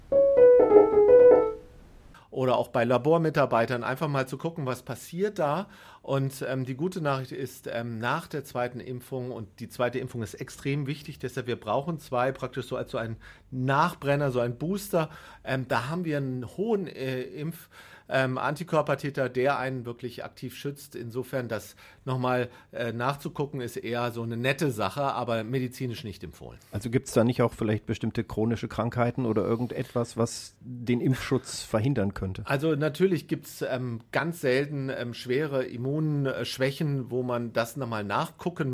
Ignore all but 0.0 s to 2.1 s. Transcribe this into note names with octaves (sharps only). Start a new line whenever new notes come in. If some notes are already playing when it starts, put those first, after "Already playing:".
C#5
B4
A4
G#4
A4
G#4
B4
B4
A4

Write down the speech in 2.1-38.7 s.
oder auch bei Labormitarbeitern, einfach mal zu gucken, was passiert da. Und ähm, die gute Nachricht ist, ähm, nach der zweiten Impfung, und die zweite Impfung ist extrem wichtig, deshalb wir brauchen zwei praktisch so als so ein Nachbrenner, so ein Booster. Ähm, da haben wir einen hohen äh, Impf ähm, Antikörpertäter, der einen wirklich aktiv schützt. Insofern das nochmal äh, nachzugucken, ist eher so eine nette Sache, aber medizinisch nicht empfohlen. Also gibt es da nicht auch vielleicht bestimmte chronische Krankheiten oder irgendetwas, was den Impfschutz verhindern könnte? Also natürlich gibt es ähm, ganz selten ähm, schwere Immunschwächen, wo man das nochmal nachgucken